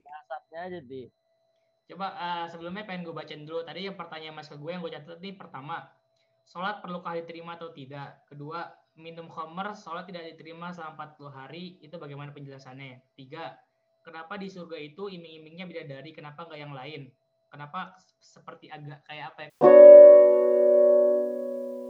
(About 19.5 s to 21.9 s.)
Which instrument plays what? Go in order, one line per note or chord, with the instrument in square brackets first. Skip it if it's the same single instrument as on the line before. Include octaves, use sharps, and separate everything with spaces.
[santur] B3 D4 F#4 C#5